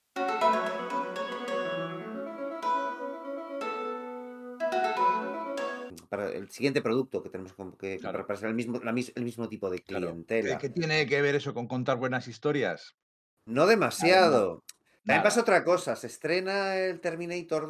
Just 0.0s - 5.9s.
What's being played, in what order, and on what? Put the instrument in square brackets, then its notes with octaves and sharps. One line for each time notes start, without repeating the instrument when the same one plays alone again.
[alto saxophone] C#4 [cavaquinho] F#4
[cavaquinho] A4
[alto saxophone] A3 [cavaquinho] B4 E5
[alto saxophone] F#3 [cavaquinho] C#5
[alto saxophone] F#3 [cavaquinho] C#5
[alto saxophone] B3
[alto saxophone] C#4 [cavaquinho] B4
[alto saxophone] F#3
[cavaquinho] C#5
[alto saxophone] B3
[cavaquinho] C#5
[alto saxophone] B3
[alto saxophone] F#3 [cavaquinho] C#5
[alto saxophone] E3
E3
F#3
A3
C#4
E4
C#4
E4
[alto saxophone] E4 [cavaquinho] B4
[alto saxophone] C#4
B3
C#4
E4
C#4
E4
C#4
[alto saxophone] B3 [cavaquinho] A4
[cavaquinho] E4
F#4
A4
[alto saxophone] F#3 [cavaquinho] B4
[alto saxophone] A3
C#4
E4
C#4
[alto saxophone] B3 [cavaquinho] C#5